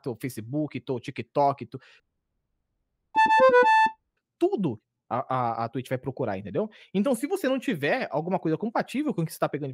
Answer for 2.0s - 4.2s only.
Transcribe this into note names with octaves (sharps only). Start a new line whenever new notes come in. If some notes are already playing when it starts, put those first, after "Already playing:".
A5
A5
C5
B4
A5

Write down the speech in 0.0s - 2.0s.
teu Facebook, teu TikTok, tu,